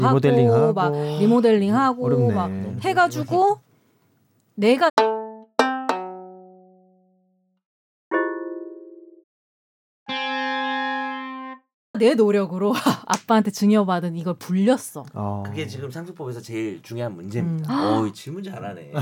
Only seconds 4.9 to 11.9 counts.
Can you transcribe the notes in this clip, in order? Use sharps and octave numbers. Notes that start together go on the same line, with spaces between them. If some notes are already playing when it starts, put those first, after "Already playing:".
A3
C4
F#3
E4 F4 G4 G#4 C5 D#5
C4 G#5